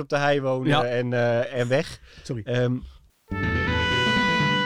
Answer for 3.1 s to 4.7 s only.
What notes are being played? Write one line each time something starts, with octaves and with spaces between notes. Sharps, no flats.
G2 A4
E2 A2
G2 B2
E2 A2 B4
G2
G2 B2
A3
G3 B3
E3 A3
D3 G3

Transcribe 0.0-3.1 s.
op de hei wonen Ja. en, eh, en weg. Sorry. Ehm,